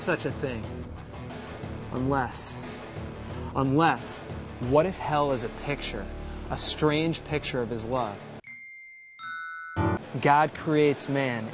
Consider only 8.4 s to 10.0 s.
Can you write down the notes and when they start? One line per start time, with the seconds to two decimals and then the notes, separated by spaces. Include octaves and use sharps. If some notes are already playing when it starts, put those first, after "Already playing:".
8.44 C7 C#7
9.19 E6 F#6
9.76 F#2 A2 A3 D4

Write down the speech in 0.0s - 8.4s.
such a thing? Unless, unless, what if hell is a picture, a strange picture of his love?